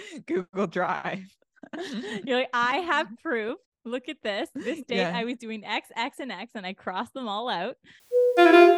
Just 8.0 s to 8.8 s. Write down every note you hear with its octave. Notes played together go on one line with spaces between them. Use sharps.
B4
F4
E4
F4 G4